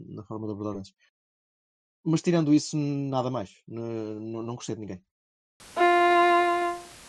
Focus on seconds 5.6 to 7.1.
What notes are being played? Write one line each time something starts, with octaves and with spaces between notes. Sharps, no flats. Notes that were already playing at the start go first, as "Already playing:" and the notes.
F4